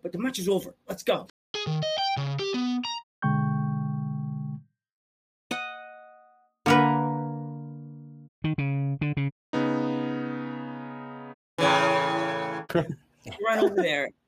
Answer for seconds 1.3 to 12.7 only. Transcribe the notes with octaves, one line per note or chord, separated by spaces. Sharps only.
G#4
D#3
D#5
G5
C#3
G4
B3
A#5
B2 D3 G#3 G5 C#6 G6
D#5 F#5
D3 A#3 A#4 B4 G#5 A#5
D#3
C#3
D3
C#3
C#3 B3 D#4
A2 C#3 E3